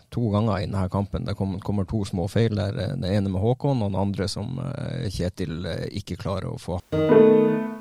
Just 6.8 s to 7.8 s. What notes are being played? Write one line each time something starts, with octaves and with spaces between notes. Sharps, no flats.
D#3
A3 B3